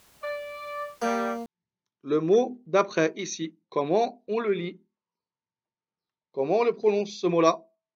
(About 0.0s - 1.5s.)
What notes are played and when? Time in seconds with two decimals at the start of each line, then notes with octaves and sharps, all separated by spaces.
0.23 D5
1.02 G3 A#3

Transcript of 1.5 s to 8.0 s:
le mot d'après ici, comment on le lit? Comment on le prononce ce mot-là?